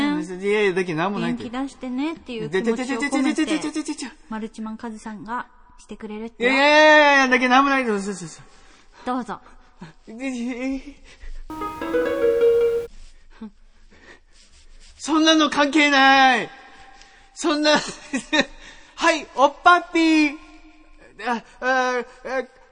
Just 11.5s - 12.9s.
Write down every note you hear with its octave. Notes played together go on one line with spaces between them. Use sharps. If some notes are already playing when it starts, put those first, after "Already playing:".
Already playing: D#4
G#4
E4 C#5
B4
E4 C#5
A#4
A#4
A#4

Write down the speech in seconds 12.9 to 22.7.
そんなの関係ないそんなはい、おっぱっぴーあ、あ、あ、